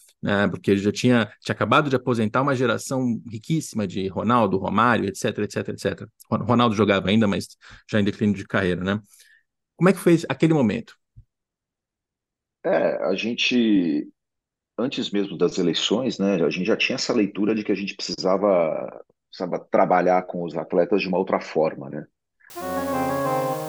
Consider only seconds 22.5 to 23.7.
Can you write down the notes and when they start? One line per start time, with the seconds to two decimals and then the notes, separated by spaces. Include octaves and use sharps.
22.56 F4
22.61 F2 F#3 F#4
22.77 C#4 C#5
22.87 C#5
22.92 C#3 C4 C5
23.09 C#4 C#5
23.24 D#3 C4 C5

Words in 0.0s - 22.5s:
né, porque ele já tinha, tinha acabado de aposentar uma geração riquíssima de Ronaldo, Romário, etc, etc, etc. Ronaldo jogava ainda, mas já em declínio de carreira, né? Como é que foi aquele momento? É, a gente, antes mesmo das eleições, né, a gente já tinha essa leitura de que a gente precisava, precisava trabalhar com os atletas de uma outra forma, né?